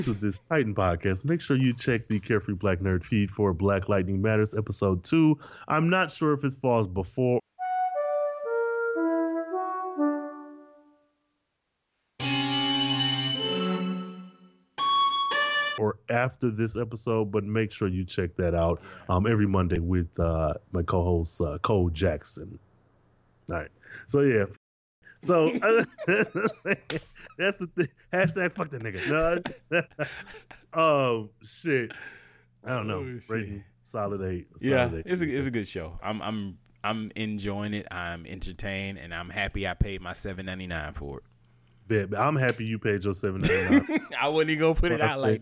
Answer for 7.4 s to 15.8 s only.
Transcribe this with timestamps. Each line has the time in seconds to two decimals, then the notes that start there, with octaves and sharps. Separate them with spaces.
7.59 F#5
7.94 D5
8.45 A#4
8.95 E4
9.51 F#4
9.96 D4
12.20 C3 C#4 F#7
13.34 F#3 C4 A4 E6
14.78 C#6
15.31 D5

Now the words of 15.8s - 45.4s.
or after this episode, but make sure you check that out um, every Monday with uh, my co-host uh, Cole Jackson. All right. So yeah. So that's the thing. Hashtag fuck that nigga. No. um shit. I don't know. Shit. Rating solid eight. Yeah, eight. it's a it's a good show. I'm I'm I'm enjoying it. I'm entertained, and I'm happy I paid my seven ninety nine for it. Bet, bet. I'm happy you paid your seven ninety nine. I wouldn't even go put it out like